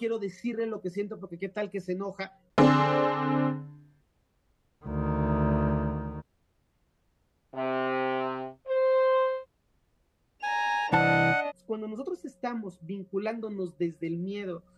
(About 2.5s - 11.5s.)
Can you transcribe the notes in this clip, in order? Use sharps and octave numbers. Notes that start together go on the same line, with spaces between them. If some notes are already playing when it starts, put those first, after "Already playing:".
D3 C4 D4 G#4
D2 D#3
C3
C5
G#5 A#5 F7
C2 E3 D4 D#5 F#5 A5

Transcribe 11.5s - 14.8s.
Cuando nosotros estamos vinculándonos desde el miedo,